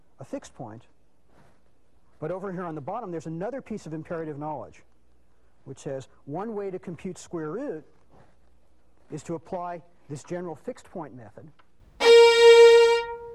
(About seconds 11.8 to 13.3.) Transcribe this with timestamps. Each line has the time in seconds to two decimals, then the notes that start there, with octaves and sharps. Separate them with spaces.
12.01 A#4